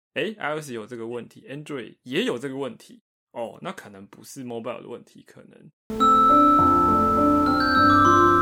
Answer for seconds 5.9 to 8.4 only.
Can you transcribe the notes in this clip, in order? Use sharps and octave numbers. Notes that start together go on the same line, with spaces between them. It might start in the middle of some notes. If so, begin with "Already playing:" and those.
Already playing: A3
C4 E6
D4
F2
A3
D4
C4 F6
G6
G2 E6
D6
F3 C6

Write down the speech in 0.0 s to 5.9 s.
诶 iOS 有这个问题，Android 也有这个问题，哦，那可能不是 mobile 的问题，可能